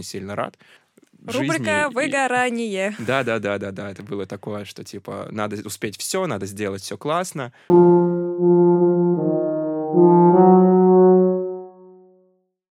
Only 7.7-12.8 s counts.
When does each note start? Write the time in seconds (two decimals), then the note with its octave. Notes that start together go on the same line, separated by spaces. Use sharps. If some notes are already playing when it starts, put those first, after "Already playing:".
Already playing: F3
8.39 F3
8.78 F3
9.17 D#3
9.94 F3
10.33 F#3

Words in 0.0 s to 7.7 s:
сильно рад. Рубрика Жизни и- «Выгорание». Да, да, да, да, да. Это было такое, что типа надо успеть все, надо сделать все классно.